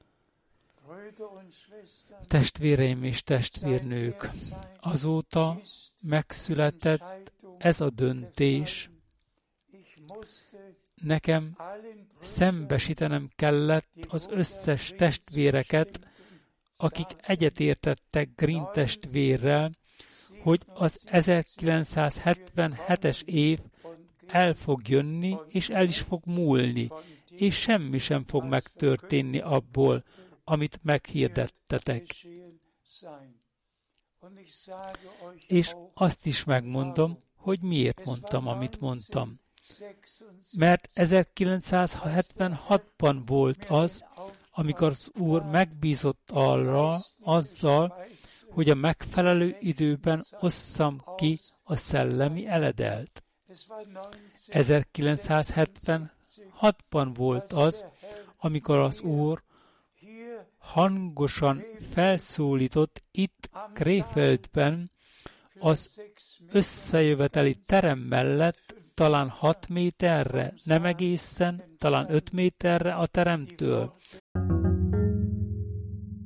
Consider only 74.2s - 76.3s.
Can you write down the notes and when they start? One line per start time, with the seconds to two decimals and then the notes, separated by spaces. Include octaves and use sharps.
74.35 F#2 F#3
74.50 E2 E3
74.64 F#2 F#3
74.93 G#2 G#3